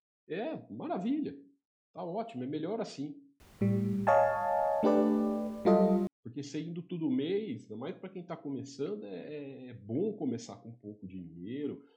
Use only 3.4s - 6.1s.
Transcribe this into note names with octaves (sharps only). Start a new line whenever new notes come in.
A2 G3
C#5 D#5 F5 G#5 A5
A3 D4 G4 B4 D5
F#3 G3 F4 A4 D#5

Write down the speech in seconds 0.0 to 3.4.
é maravilha. Tá ótimo, é melhor assim.